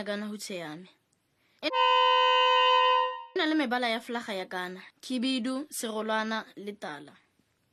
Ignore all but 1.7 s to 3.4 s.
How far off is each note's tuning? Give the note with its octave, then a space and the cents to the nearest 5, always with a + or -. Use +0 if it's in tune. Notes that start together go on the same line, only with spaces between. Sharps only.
B4 +45 A#5 +0